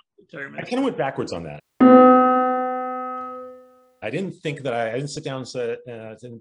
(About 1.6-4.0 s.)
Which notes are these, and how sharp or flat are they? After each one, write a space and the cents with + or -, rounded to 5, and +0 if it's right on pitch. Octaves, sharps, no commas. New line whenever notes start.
B3 +45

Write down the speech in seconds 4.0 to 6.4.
I didn't think that I, I didn't sit down and said, uh,